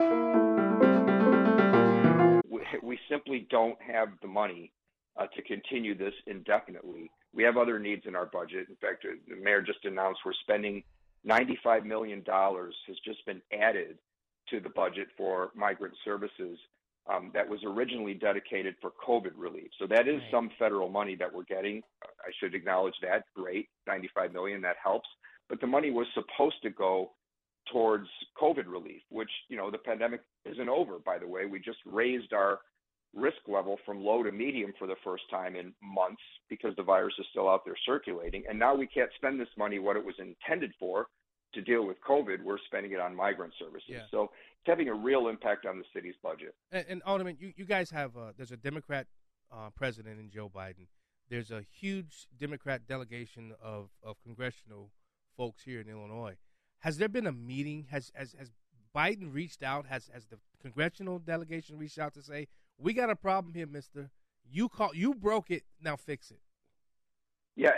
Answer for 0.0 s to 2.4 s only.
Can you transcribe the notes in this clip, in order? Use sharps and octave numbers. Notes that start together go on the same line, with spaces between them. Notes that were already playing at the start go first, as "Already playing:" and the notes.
Already playing: E4
A#3
A3 E4
G3
A3
G3 C4
A3
G3
A3
C4
G3
A3
G3
A#2 G3
E3
F4